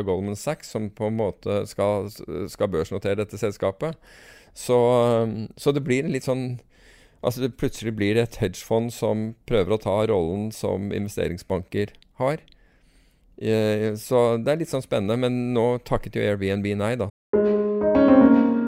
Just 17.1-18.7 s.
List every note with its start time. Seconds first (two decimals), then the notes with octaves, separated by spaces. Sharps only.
17.33 G#3
17.81 D#4
17.95 C#4
18.08 C4
18.21 A#3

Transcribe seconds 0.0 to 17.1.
og Goldman Sachs, som på en måte skal, skal børsnotere dette selskapet. Så, så det blir litt sånn Altså det plutselig blir et hedgefond som prøver å ta rollen som investeringsbanker har. Eh, Så det er litt sånn spennende. Men nå takket jo Airbnb nei, da.